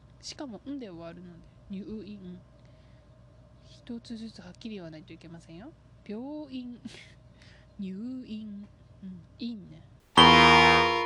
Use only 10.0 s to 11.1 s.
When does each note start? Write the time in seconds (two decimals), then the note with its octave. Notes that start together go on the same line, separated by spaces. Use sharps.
10.17 E2 F4 A#4 B5 C#6 G7